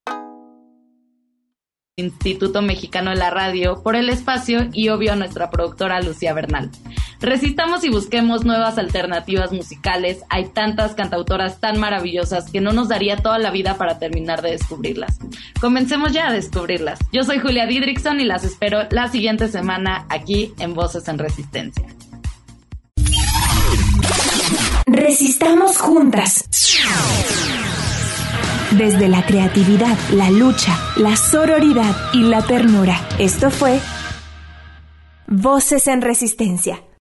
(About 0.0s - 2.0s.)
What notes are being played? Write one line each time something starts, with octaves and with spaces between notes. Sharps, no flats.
B3 D#4 G#4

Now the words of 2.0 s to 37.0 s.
Instituto Mexicano de la Radio por el espacio y obvio a productora Lucía Bernal. Resistamos y busquemos nuevas alternativas musicales. Hay tantas cantautoras tan maravillosas que no nos daría toda la vida para terminar de descubrirlas. Comencemos ya a descubrirlas. Yo soy Julia Didrickson y las espero la siguiente semana aquí en Voces en Resistencia. Resistamos juntas. Desde la creatividad, la lucha, la sororidad y la ternura. Esto fue Voces en Resistencia.